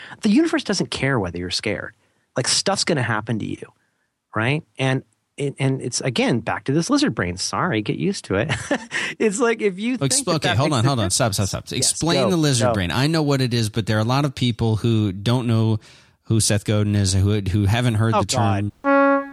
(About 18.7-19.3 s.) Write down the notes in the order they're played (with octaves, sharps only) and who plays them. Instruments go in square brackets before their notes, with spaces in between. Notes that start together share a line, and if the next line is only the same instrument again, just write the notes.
[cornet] C#4